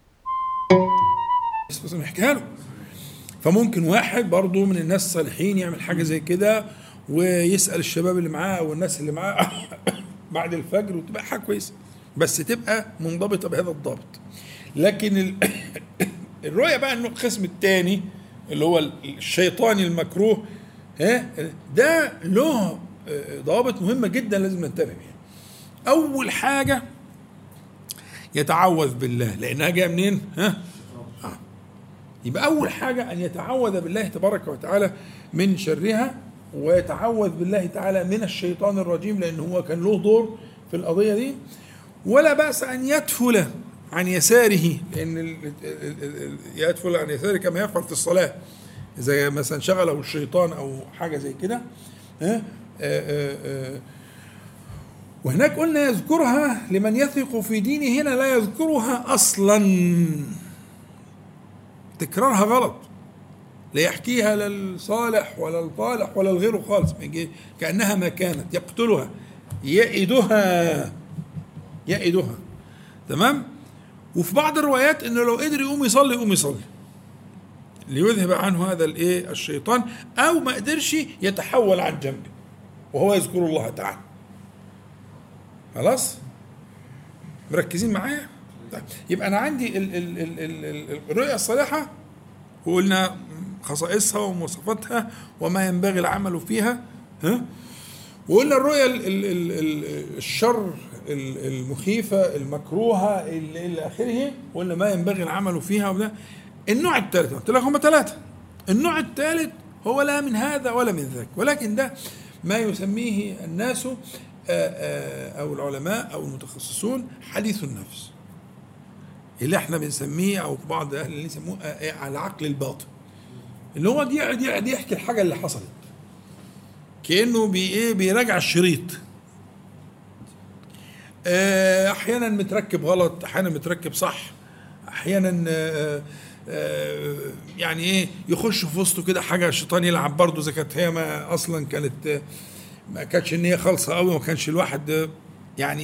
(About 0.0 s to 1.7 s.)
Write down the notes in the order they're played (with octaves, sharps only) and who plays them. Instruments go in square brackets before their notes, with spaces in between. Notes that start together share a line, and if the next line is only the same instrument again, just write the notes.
[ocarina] C6
[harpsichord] F#3 [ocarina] B5
[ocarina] A#5
B5
A#5
B5
A#5
A5